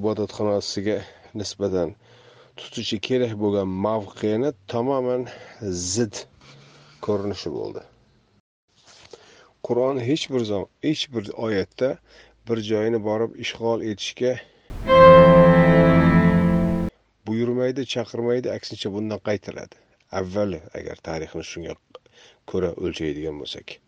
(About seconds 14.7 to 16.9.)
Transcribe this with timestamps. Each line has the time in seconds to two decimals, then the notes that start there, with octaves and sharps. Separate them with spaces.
14.87 F2 E3 A3 C4 E4 C5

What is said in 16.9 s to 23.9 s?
buyurmaydi chaqirmaydi aksincha bundan qaytaradi avvali agar tarixni shunga ko'ra o'lchaydigan bo'lsak.